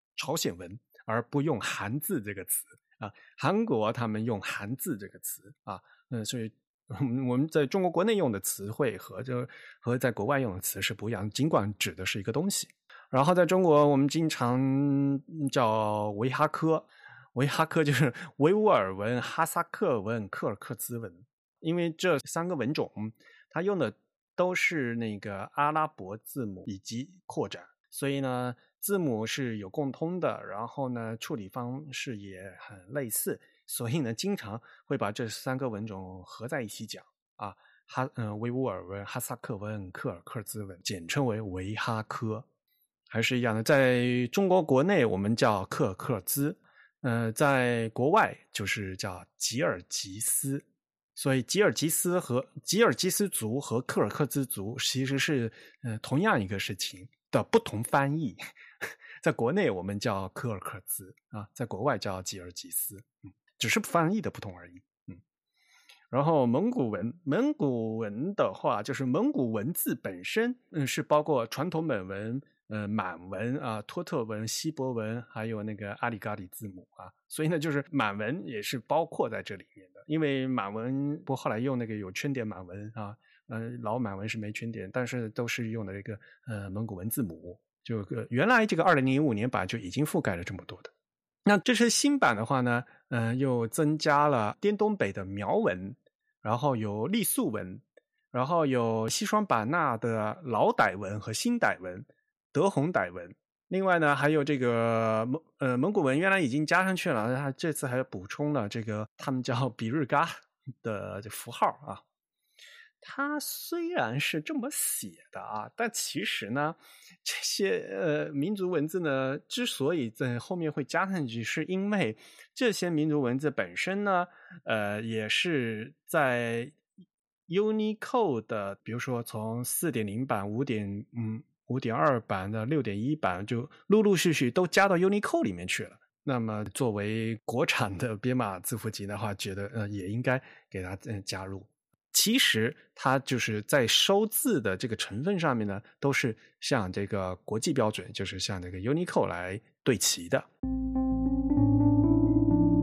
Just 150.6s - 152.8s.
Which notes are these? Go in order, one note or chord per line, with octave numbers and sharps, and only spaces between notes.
A1 C4
C4
A1
C#4
D4
A2 C#4
D4
A1 E4
D#4
F3 D4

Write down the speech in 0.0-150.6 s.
朝鲜文，而不用汉字这个词。啊，韩国他们用“韩字”这个词啊，嗯，所以我们在中国国内用的词汇和这和在国外用的词是不一样，尽管指的是一个东西。然后在中国，我们经常叫维哈科，维哈科就是 维吾尔文、哈萨克文、柯尔克孜文，因为这三个文种它用的都是那个阿拉伯字母以及扩展。所以呢，字母是有共通的，然后呢，处理方式也很类似，所以呢，经常会把这三个文种合在一起讲啊。哈，嗯，维吾尔文、哈萨克文、柯尔克孜文，简称为维哈科，还是一样的。在中国国内，我们叫柯尔克孜，呃，在国外就是叫吉尔吉斯。所以，吉尔吉斯和吉尔吉斯族和柯尔克孜族其实是呃同样一个事情。的不同翻译，在国内我们叫柯尔克孜啊，在国外叫吉尔吉斯，嗯，只是翻译的不同而已，嗯。然后蒙古文，蒙古文的话，就是蒙古文字本身，嗯，是包括传统本文、呃满文啊、托特文、西伯文，还有那个阿里嘎里字母啊。所以呢，就是满文也是包括在这里面的。因为满文不后来用那个有圈点满文啊，呃，老满文是没圈点，但是都是用的这个呃蒙古文字母。就原来这个二零零五年版就已经覆盖了这么多的。那这是新版的话呢，嗯，又增加了滇东北的苗文，然后有傈僳文，然后有西双版纳的老傣文和新傣文、德宏傣文。另外呢，还有这个蒙呃蒙古文，原来已经加上去了，他这次还补充了这个他们叫比日嘎的这符号啊。它虽然是这么写的啊，但其实呢，这些呃民族文字呢，之所以在后面会加上去，是因为这些民族文字本身呢，呃，也是在 Unicode 的，比如说从四点零版、五点嗯五点二版的六点一版，就陆陆续续都加到 Unicode 里面去了。那么作为国产的编码字符集的话，觉得呃也应该给它嗯加入。其实它就是在收字的这个成分上面呢，都是向这个国际标准，就是向这个 Unicode 来对齐的。